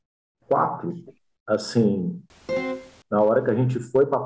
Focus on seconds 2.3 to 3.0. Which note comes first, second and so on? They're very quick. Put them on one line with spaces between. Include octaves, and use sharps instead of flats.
C5 F#4 C4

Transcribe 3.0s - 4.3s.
na hora que a gente foi para a